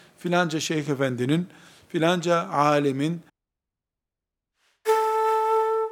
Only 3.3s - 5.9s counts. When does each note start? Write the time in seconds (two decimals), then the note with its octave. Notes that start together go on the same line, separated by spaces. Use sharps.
4.86 A4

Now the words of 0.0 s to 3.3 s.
filanca şeyh efendinin filanca alemin